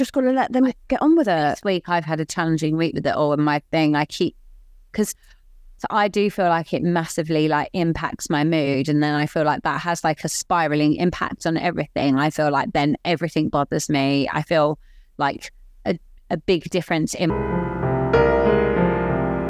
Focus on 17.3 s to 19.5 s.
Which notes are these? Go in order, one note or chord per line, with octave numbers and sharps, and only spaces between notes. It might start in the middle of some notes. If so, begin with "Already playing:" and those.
Already playing: C2 G#3 B4
F3
C3
C2 A#4
G#3
F3
C3